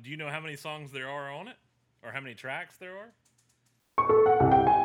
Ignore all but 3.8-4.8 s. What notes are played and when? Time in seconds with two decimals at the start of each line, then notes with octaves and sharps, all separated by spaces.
3.98 C#6
4.09 A4
4.26 F#5
4.40 C2
4.52 G5
4.67 G#5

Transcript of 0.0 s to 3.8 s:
Do you know how many songs there are on it, or how many tracks there are?